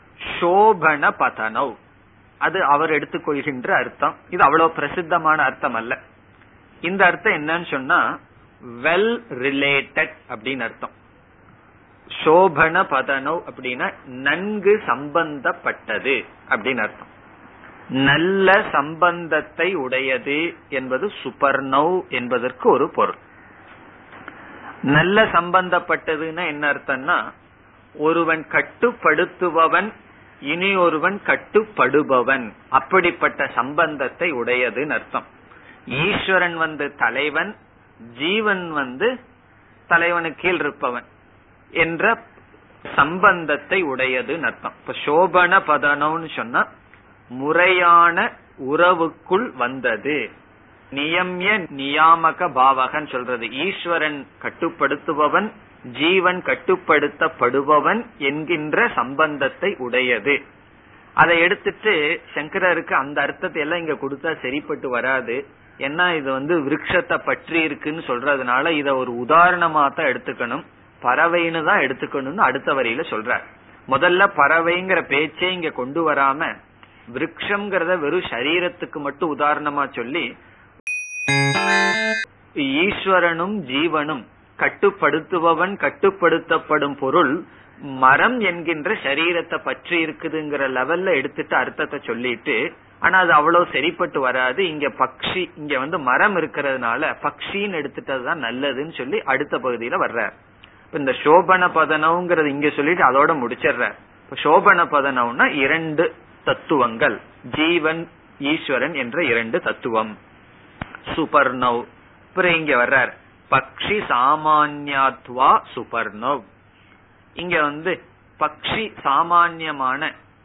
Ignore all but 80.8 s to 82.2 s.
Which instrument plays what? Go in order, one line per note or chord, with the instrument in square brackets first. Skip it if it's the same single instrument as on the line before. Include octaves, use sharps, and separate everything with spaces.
[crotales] D#7
[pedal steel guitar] C#3 [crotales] G#6 C7
[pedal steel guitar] G3 F4 A4
[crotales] G6 A6 B6
[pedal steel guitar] A3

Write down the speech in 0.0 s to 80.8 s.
சோபன பதனவ் அது அவர் எடுத்துக்கொள்கின்ற அர்த்தம். இது அவ்வளவு பிரசித்தமான அர்த்தம் அல்ல இந்த அர்த்தம் என்னன்னு சொன்னா வெல் ரிலேட்டட் அப்படின்னு அர்த்தம். சோபன பதனவ் அப்படின்னா நன்கு சம்பந்தப்பட்டது அப்படின்னு அர்த்தம். நல்ல சம்பந்தத்தை உடையது என்பது சுபர்ணவ் என்பதற்கு ஒரு பொருள். நல்ல சம்பந்தப்பட்டதுன்னா என்ன அர்த்தம்னா ஒருவன் கட்டுப்படுத்துபவன் இனி ஒருவன் கட்டுப்படுபவன். அப்படிப்பட்ட சம்பந்தத்தை உடையதுன்னு அர்த்தம். ஈஸ்வரன் வந்து தலைவன் ஜீவன் வந்து தலைவனுக்கு கீழ் இருப்பவன் என்ற சம்பந்தத்தை உடையதுன்னு அர்த்தம். இப்ப சோபன பதனம்னு சொன்னா முறையான உறவுக்குள் வந்தது. நியமிய நியாமக பாவகன் சொல்றது. ஈஸ்வரன் கட்டுப்படுத்துபவன் ஜீவன் கட்டுப்படுத்தப்படுபவன் என்கின்ற சம்பந்தத்தை உடையது. அதை எடுத்துட்டு சங்கரருக்கு அந்த அர்த்தத்தை எல்லாம் இங்க கொடுத்தா சரிப்பட்டு வராது. ஏன்னா இது வந்து விருட்சத்தை பற்றி இருக்குன்னு சொல்றதுனால இத ஒரு உதாரணமா தான் எடுத்துக்கணும். பறவைன்னு தான் எடுத்துக்கணும்னு அடுத்த வரியில சொல்றார். முதல்ல பறவைங்கிற பேச்சே இங்க கொண்டு வராம விரக்ஷம்ங்கிறத வெறும் சரீரத்துக்கு மட்டும் உதாரணமா சொல்லி